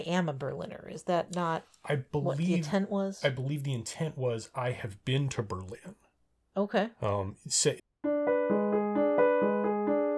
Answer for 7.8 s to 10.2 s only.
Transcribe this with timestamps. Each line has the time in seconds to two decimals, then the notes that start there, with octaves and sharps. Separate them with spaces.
8.04 D4
8.27 B4
8.50 G#3
8.72 G#4
8.95 D4
9.18 B4
9.42 G#3
9.64 G#4
9.87 D4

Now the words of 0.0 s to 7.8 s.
am a Berliner. Is that not I what the believe intent was? I believe the intent was I have been to Berlin. Okay. Um, say,